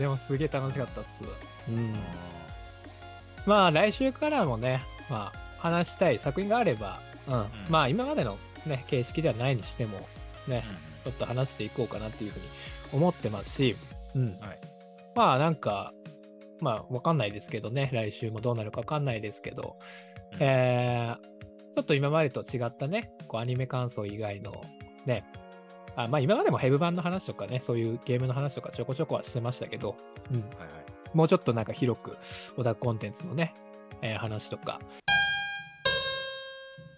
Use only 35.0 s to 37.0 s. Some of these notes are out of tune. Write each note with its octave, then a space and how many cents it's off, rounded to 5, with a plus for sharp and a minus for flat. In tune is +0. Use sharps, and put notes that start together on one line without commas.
G5 +45
C5 +35